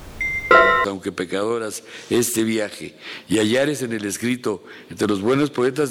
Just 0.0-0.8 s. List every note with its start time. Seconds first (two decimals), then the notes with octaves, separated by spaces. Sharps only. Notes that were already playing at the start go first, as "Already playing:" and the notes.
0.21 C7
0.51 B4 E5 C6 E6 B6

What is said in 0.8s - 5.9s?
aunque pecadoras, este viaje, y hallares en el escrito, entre los buenos poetas